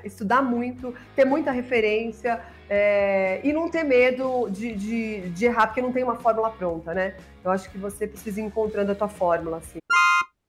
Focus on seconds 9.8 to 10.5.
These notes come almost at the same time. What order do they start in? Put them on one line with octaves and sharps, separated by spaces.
F6 C6 D#6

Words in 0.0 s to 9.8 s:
Estudar muito, ter muita referência é, e não ter medo de, de, de, errar, porque não tem uma fórmula pronta, né? Eu acho que você precisa ir encontrando a tua fórmula, assim.